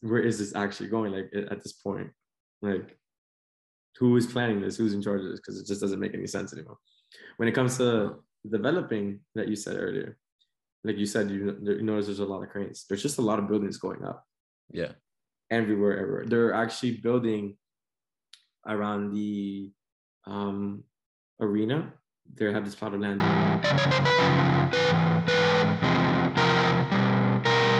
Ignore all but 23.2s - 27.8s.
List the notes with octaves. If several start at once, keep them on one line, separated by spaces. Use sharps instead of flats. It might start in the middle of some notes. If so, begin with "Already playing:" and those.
Already playing: G#2 E3 G3
F#2 C#3 D5
C#5
C5
B4
F#2 C#3 F3
G#2 E3 G#3 B4
G#2 E3 G#3 B4
E2 C3 F3 G#3
E2 C3 F3 A#4
B2 G3
B2 G3 A#4